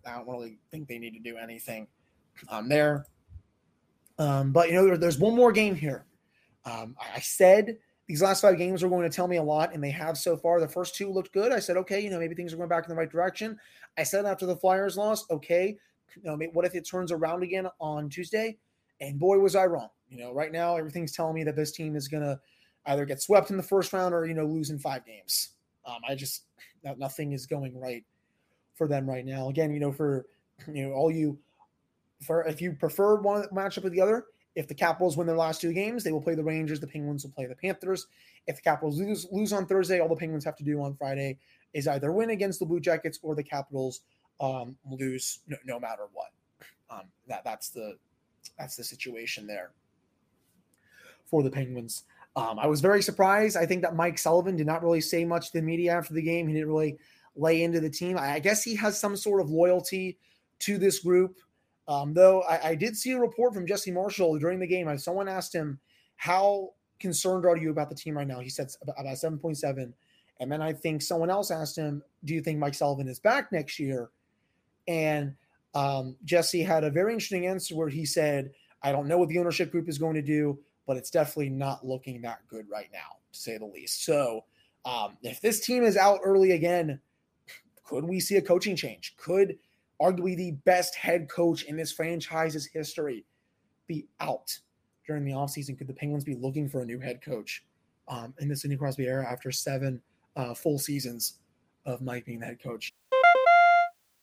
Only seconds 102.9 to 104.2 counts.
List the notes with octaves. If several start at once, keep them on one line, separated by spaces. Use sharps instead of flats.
C5
F5
C5
F5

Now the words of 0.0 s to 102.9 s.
I don't really think they need to do anything um, there. Um, but you know, there, there's one more game here. Um, I said these last five games are going to tell me a lot, and they have so far. The first two looked good. I said, okay, you know, maybe things are going back in the right direction. I said after the Flyers lost, okay, you know, what if it turns around again on Tuesday? And boy, was I wrong. You know, right now everything's telling me that this team is going to either get swept in the first round or you know lose in five games. Um, I just nothing is going right for them right now. Again, you know, for you know all you for if you prefer one matchup or the other, if the Capitals win their last two games, they will play the Rangers. The Penguins will play the Panthers. If the Capitals lose, lose on Thursday, all the Penguins have to do on Friday is either win against the Blue Jackets or the Capitals um, lose no, no, matter what. Um, that that's the that's the situation there for the Penguins. Um, I was very surprised. I think that Mike Sullivan did not really say much to the media after the game. He didn't really lay into the team. I, I guess he has some sort of loyalty to this group. Um, though I, I, did see a report from Jesse Marshall during the game. Someone asked him, How concerned are you about the team right now? He said about 7.7. And then I think someone else asked him, Do you think Mike Sullivan is back next year? And um, Jesse had a very interesting answer where he said, I don't know what the ownership group is going to do, but it's definitely not looking that good right now, to say the least. So um, if this team is out early again, could we see a coaching change? Could arguably the best head coach in this franchise's history be out during the offseason? Could the Penguins be looking for a new head coach um, in the Sidney Crosby era after seven uh, full seasons of Mike being the head coach?